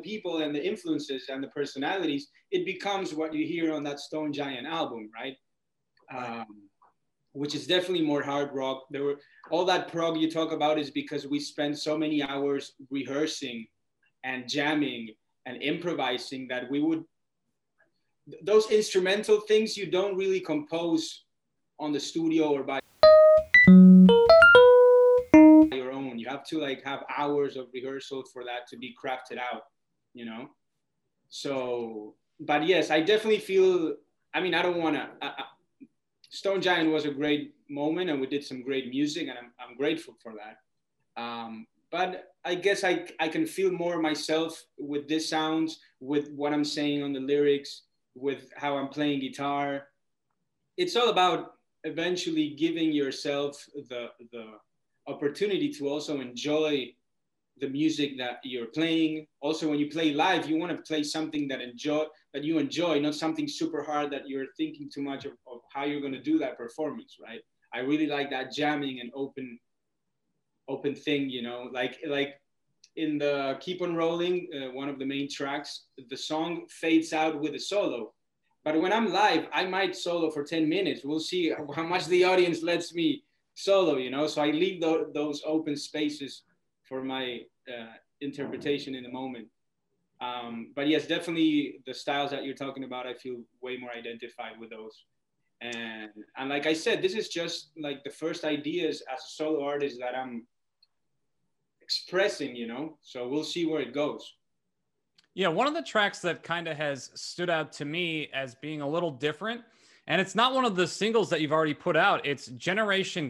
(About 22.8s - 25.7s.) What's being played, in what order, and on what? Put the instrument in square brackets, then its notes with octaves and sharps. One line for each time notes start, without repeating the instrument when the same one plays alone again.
[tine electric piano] D#5
B6
F#3
A#4
E5
F6
B4
D#4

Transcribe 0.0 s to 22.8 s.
people and the influences and the personalities, it becomes what you hear on that Stone Giant album, right? Um, which is definitely more hard rock. There were all that prog you talk about is because we spend so many hours rehearsing and jamming and improvising that we would those instrumental things you don't really compose on the studio or by